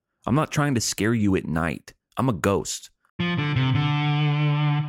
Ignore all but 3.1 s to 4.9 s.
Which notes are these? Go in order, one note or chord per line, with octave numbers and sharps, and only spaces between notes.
F3
D3
C3
D3